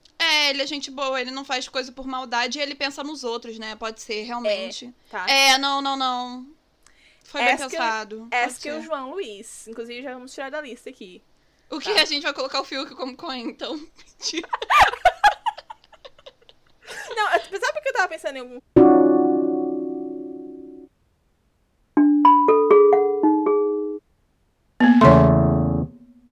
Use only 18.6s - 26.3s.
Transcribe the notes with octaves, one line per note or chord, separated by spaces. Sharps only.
C#4 D#4 F4 F#4 D5
D4
B5
A4
G#4
F#5
D#4
G#4
A#3 B3
E2 C#3 A3 C#5 C6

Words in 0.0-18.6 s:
É, ele é gente boa, ele não faz coisa por maldade e ele pensa nos outros, né? Pode ser, realmente. Tá? É, não, não, não. Foi bem Eskel- pensado. Eskel ser. João Luiz. Inclusive, já vamos tirar da lista aqui. O que Tá. a gente vai colocar o Fiuk como Coen, então? Mentira. Não, sabe que eu tava pensando em algum